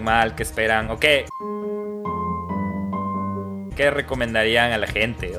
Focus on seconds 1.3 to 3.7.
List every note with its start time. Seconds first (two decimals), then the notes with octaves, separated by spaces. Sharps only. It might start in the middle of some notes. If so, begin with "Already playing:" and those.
Already playing: C6
1.40 G#3
1.62 G#3
1.84 G#3
2.05 F2 C6
2.27 F2
2.49 G2 B5
2.70 G2
2.92 G2 C6
3.14 G2
3.36 G3